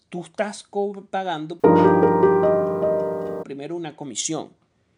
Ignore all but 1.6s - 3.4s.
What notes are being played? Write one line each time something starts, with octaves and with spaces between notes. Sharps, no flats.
G2 F3 D#4 A#4
G4
A#4
G4
D#5
D#5